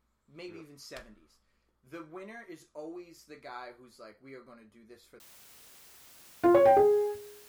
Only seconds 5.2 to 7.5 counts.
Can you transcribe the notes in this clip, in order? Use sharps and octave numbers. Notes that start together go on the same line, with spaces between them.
F4
C#5
G5
G#4